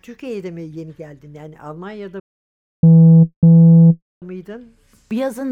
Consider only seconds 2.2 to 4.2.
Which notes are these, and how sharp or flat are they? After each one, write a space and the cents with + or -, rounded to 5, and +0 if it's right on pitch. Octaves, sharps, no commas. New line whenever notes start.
E3 -10
E3 +10